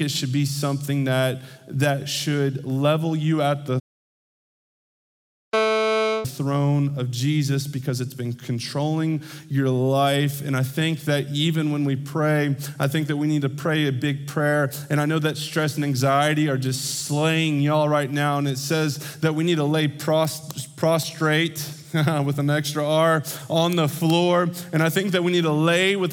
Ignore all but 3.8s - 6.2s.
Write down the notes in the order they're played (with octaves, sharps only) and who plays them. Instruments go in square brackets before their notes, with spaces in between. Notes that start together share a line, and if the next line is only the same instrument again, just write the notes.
[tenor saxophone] A3